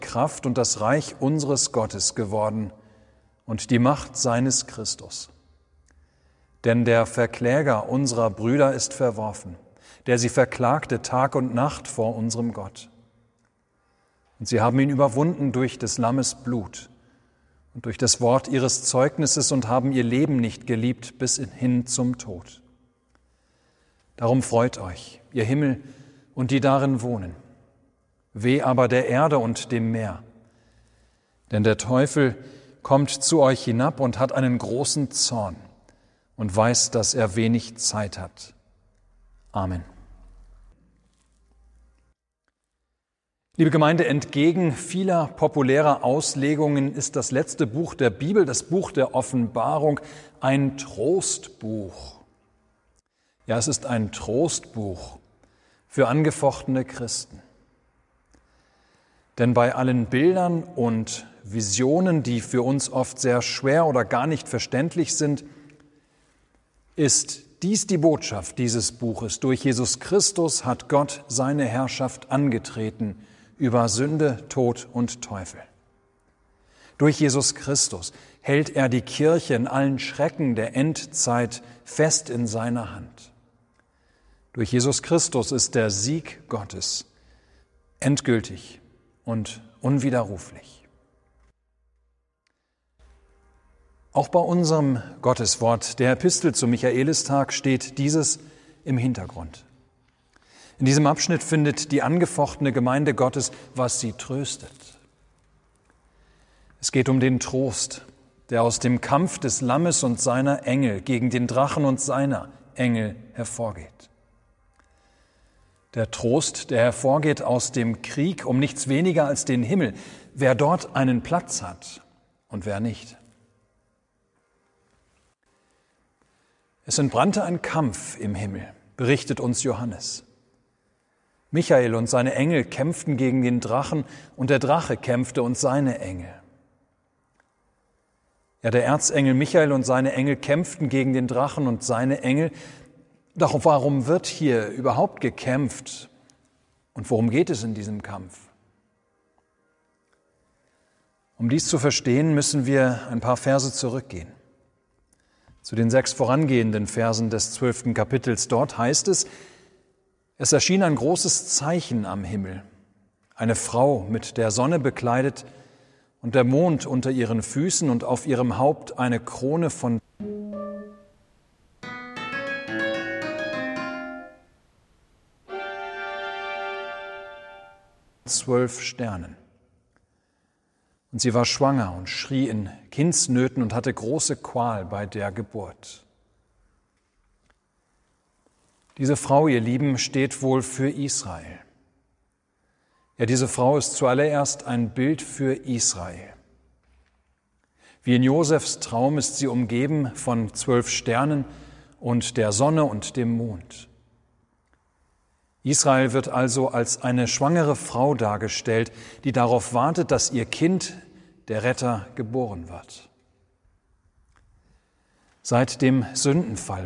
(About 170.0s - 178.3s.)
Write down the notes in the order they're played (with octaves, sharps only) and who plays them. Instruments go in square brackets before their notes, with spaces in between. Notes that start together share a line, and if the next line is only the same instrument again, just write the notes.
[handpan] G#3
D5
[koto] B3
A4
C#4
G#5
A2
C#5
F#4
D#4
G#5
C4
F4
[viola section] G4 D5 F5 G5 A5